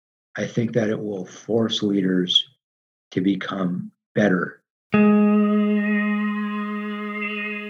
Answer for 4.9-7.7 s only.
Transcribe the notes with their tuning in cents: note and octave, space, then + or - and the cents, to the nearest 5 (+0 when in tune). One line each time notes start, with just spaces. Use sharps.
G#3 +10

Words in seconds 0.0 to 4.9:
I think that it will force leaders to become better